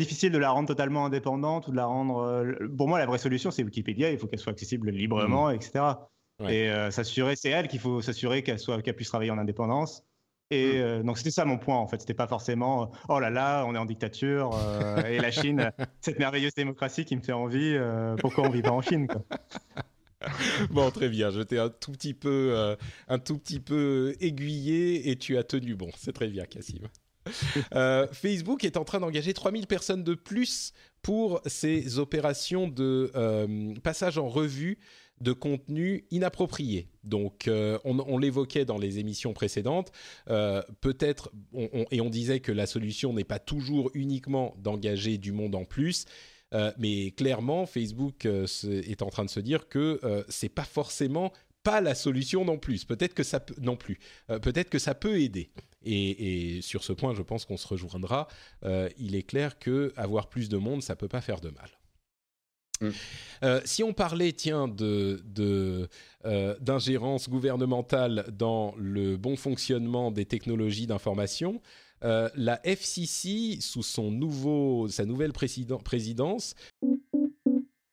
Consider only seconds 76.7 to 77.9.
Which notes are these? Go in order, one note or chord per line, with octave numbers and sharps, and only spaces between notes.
B3 C#4
C4 D4
B3 C#4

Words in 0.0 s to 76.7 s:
difficile de la rendre totalement indépendante ou de la rendre. pour moi, la vraie solution, c'est Wikipédia. Il faut qu'elle soit accessible librement, mmh. etc. Et s'assurer, c'est elle qu'il faut s'assurer qu'elle soit, qu'elle puisse travailler en indépendance. Et mm. euh, donc c'était ça mon point en fait. C'était pas forcément euh, oh là là, on est en dictature euh, et la Chine, cette merveilleuse démocratie qui me fait envie. pourquoi on vit pas en Chine quoi Bon très bien, je t'ai un tout petit peu, un tout petit peu aiguillé et tu as tenu bon. C'est très bien, Cassim. Euh, Facebook est en train d'engager 3000 personnes de plus pour ces opérations de euh, passage en revue de contenu inapproprié. Donc, euh, on, l'évoquait dans les émissions précédentes. Peut-être, et on disait que la solution n'est pas toujours uniquement d'engager du monde en plus. mais clairement, Facebook est en train de se dire que c'est pas forcément pas la solution non plus. Peut-être que ça peut, non plus. Euh, peut-être que ça peut aider. Et, sur ce point, je pense qu'on se rejoindra. Euh, il est clair que avoir plus de monde, ça peut pas faire de mal. Mm. Euh, si on parlait, tiens, de, d'ingérence gouvernementale dans le bon fonctionnement des technologies d'information, euh, la FCC, sous son nouveau, sa nouvelle présidence